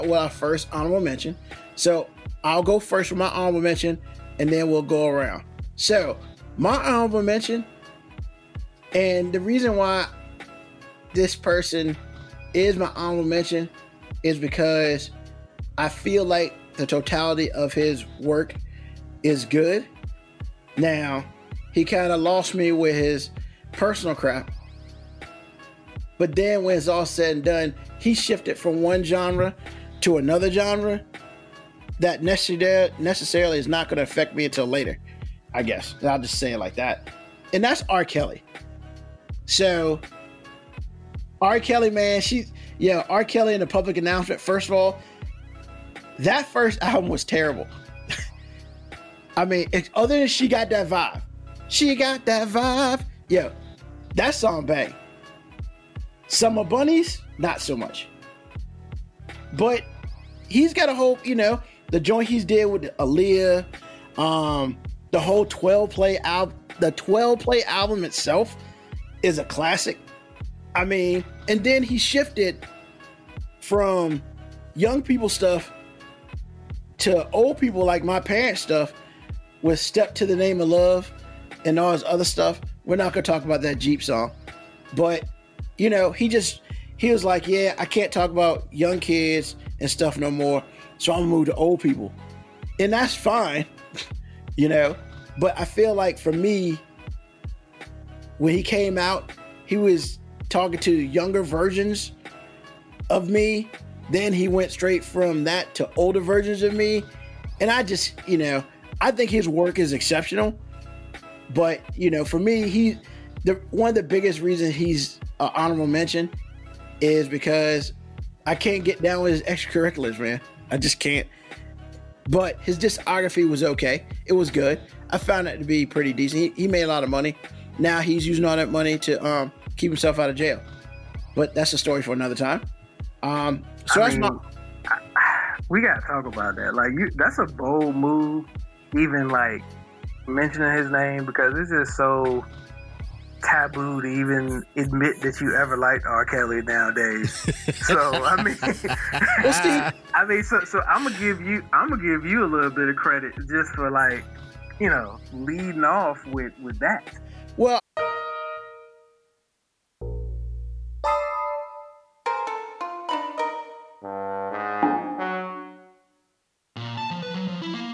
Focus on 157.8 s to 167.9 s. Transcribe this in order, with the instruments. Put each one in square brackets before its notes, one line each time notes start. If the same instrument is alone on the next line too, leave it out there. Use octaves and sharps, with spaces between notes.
[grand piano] A#4 D#5
[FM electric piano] A#1
D5 A5 B5 D#6 E6 C7
[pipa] G#4 A#4 C5
A4
F4
D4 D#4 B5
A#4 D#5
[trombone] G2
G#2
[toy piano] D4
[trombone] F#3
[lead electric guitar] A#2
A5
F3
B4
F#3
F3
E4
A#3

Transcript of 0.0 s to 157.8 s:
with our first honorable mention. So I'll go first with my honorable mention, and then we'll go around. So my honorable mention and the reason why this person is my honorable mention is because I feel like the totality of his work is good. Now, he kind of lost me with his personal crap. But then when it's all said and done, he shifted from one genre to another genre that necessarily is not going to affect me until later, I guess. I'll just say it like that. And that's R. Kelly. So R. Kelly, man, she yeah, R. Kelly in the public announcement. First of all, that first album was terrible. I mean, other than she got that vibe, she got that vibe. Yeah, that song bang. Summer Bunnies, not so much. But he's got a whole, you know, the joint he's did with Aaliyah, um, the whole 12 play album, the 12 play album itself is a classic. I mean, and then he shifted from young people stuff to old people like my parents stuff with Step to the Name of Love and all his other stuff. We're not going to talk about that Jeep song. But, you know, he just, he was like, yeah, I can't talk about young kids and stuff no more. So I'm going to move to old people. And that's fine, you know. But I feel like for me, when he came out, he was talking to younger versions of me. Then he went straight from that to older versions of me. And I just, you know, I think his work is exceptional. But, you know, for me, he the one of the biggest reasons he's an honorable mention is because I can't get down with his extracurriculars, man. I just can't. But his discography was okay. It was good. I found it to be pretty decent. He, he made a lot of money. Now he's using all that money to um, keep himself out of jail. But that's a story for another time. Um, so I that's mean, my. we gotta talk about that. Like you, that's a bold move. Even like mentioning his name because it's just so taboo to even admit that you ever liked R. Kelly nowadays. so I mean, I mean, so so I'm gonna give you I'm gonna give you a little bit of credit just for like you know leading off with with that. Well,